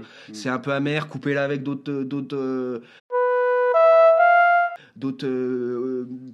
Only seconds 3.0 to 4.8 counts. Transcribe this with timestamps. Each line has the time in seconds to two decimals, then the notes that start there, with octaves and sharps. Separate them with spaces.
3.13 B4
3.74 E5
4.19 F5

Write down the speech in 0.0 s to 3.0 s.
mmh. c'est un peu amer coupez-la avec d'autres d'autres euh,